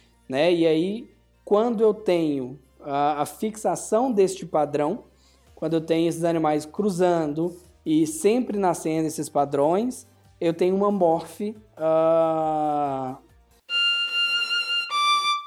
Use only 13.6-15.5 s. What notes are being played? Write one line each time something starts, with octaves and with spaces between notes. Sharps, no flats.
F6
F6
D6